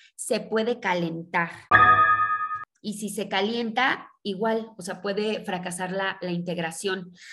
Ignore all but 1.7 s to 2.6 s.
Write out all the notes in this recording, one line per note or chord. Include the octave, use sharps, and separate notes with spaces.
D6 D#6 G#6 A6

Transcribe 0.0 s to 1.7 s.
se puede calentar